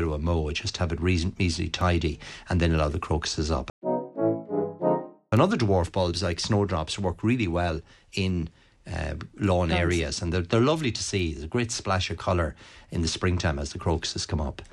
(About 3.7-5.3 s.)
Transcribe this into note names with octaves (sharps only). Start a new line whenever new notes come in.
C#3 F#3 B3 D#4
A2 E3 A3 C#4 E4
G2 E3 G#3
D3 F3 G#3 C4 D#4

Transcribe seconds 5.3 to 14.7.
And other dwarf bulbs like snowdrops work really well in uh, lawn areas, and they're, they're lovely to see. There's a great splash of colour in the springtime as the crocuses come up.